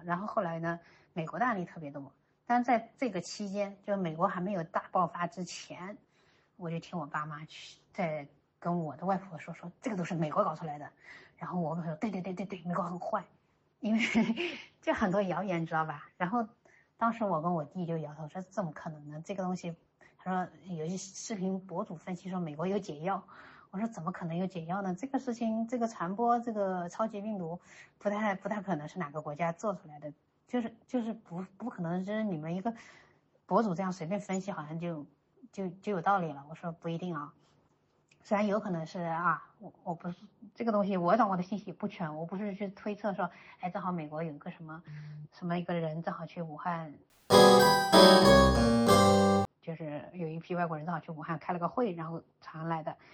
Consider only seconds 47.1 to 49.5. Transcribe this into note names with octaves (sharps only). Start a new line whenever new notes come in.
B2 G3 B3 C4 G#4
G5 B5
F#3 G3 A3 D#4 E4
C2 C#5
A#2
G2 G4 C5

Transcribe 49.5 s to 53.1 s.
就是有一批外国人正好去武汉开了个会，然后传来的，